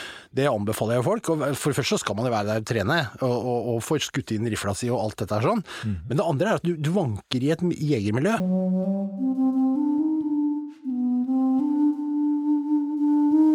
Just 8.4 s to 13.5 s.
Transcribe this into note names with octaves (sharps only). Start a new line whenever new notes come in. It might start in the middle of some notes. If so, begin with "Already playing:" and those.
Already playing: F#3
G3
C4
C4
C4
D4
D#4
D4
C4
B3
C4
D4
D4
D4
D#4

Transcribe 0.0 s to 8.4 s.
det anbefaler jeg folk. Og for det første så skal man jo være der og trene, og, og, og få skutt inn rifla si og alt dette her sånn. Men det andre er at du, du vanker i et jegermiljø.